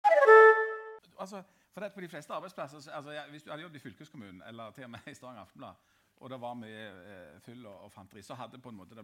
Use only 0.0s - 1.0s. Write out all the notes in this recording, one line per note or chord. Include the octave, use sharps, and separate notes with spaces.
G#5
E5
D5
C#5
A4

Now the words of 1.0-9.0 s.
altså, for det, på de fleste arbeidsplasser altså, Hvis du hadde jobbet i fylkeskommunen eller til og med i Stavanger Aftenblad, og det var mye eh, fyll og, og fanteri, så hadde på en måte det